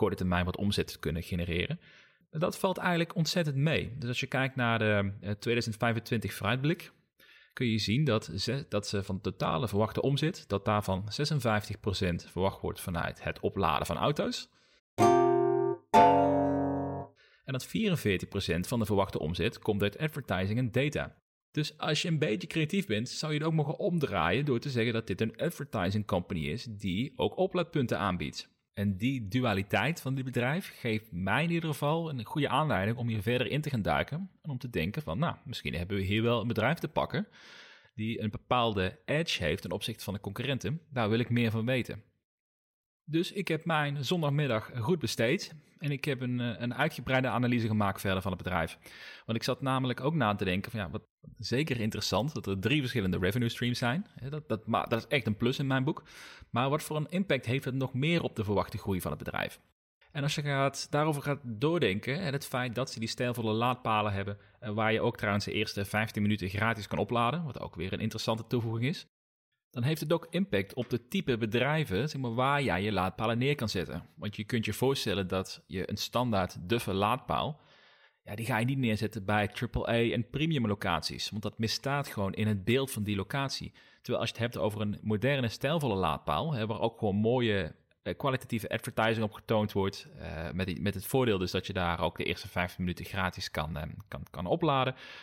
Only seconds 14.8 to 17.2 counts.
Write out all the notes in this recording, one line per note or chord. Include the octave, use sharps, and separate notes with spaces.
C3 F4 G4
F#2 C#3 B4 D5 F5 A5